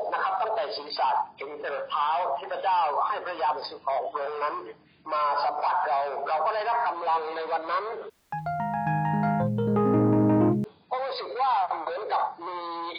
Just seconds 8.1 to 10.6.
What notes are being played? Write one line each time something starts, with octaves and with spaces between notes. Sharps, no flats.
D#3 G#5
F5
G#3 A#5
G#5
D#3 G#5
A#5
G#3
F5
A#2 C5
A#4
G#3
G#4
C4
A#2 D#4
D#4
G#3
D#4
F4
C3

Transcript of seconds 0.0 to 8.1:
นะครับ ตั้งแต่ศีรษะถึงเท้าที่พระเจ้าให้พระยาสุของพระองค์นั้นมาสัมผัสเราเราก็ได้รับกำลังในวันนั้น